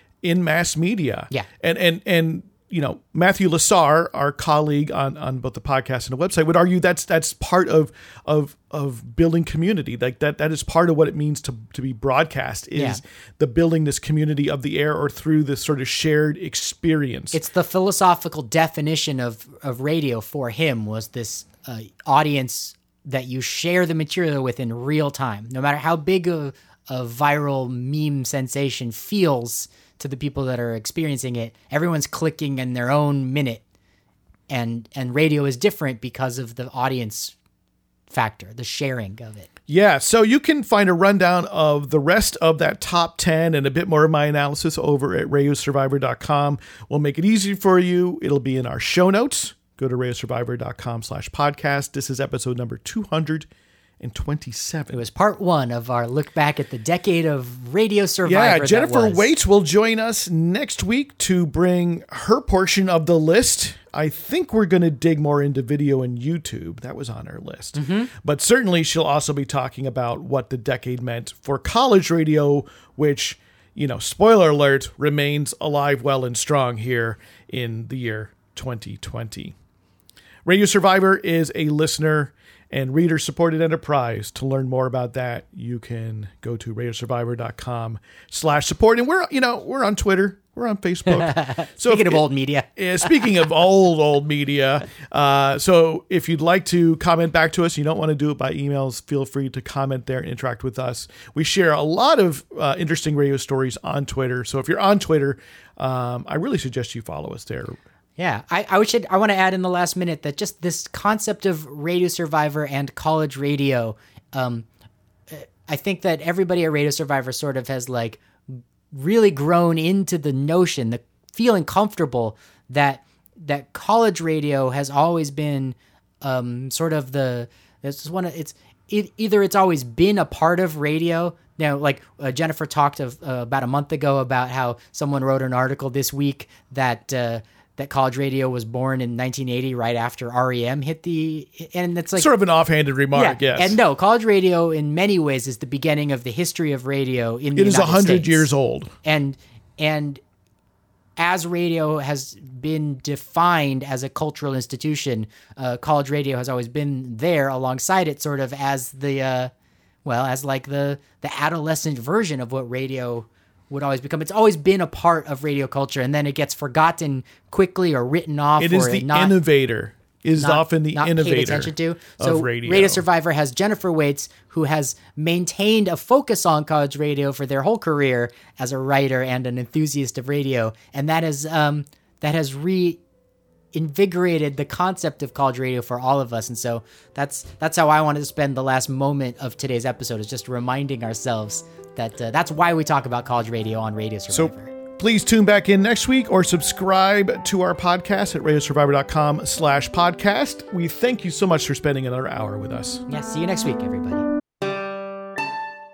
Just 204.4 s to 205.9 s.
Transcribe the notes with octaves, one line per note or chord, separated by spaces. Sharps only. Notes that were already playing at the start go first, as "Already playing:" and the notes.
G3
A5